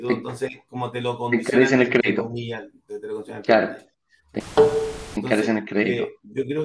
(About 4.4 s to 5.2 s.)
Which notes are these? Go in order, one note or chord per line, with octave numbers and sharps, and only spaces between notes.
D3